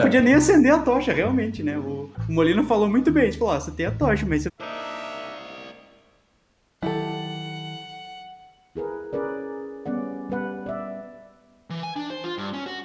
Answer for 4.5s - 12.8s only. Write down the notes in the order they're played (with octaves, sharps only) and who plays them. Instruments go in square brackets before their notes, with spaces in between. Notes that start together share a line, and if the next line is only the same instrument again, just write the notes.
[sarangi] A#3 [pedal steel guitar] D4 D#4 [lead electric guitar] C5 D5 [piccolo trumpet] E5
[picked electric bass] D#3 F#3 [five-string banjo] E4 G4 A4 [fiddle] F#5
[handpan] E4 G#4 A#4 B4
C#4 G#4 A#4 B4 D5
G3 B3 C#4 D5 F#5
G3 B3 B4 F#5
D5 E5
[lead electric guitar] E3
G#5
D4
C5
F4
G2
C#4
F#4